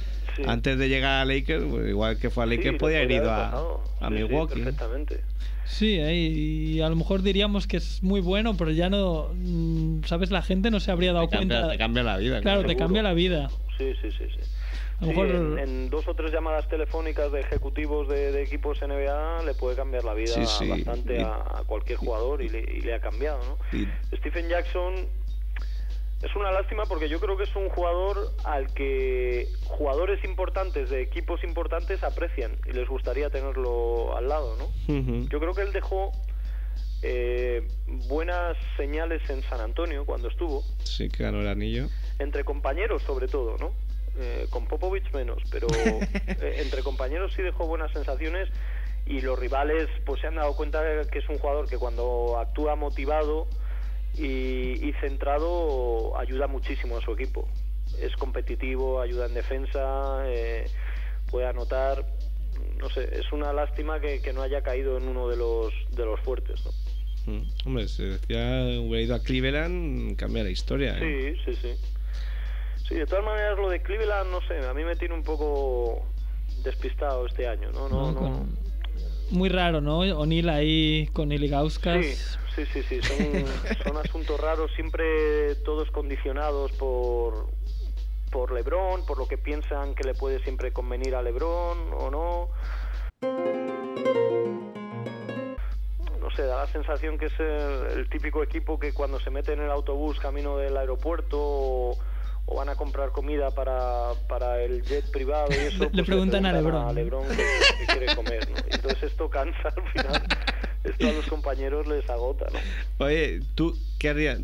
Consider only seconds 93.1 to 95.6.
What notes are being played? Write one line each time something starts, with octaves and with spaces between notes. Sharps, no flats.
C4 C5
F4
G#4
C4
F4 G4
C4
C4 C#5
C5
A#2 A#4
F4
G#3
G#3
G#3
A#2
A#2 C#5
G#3
C#5
C4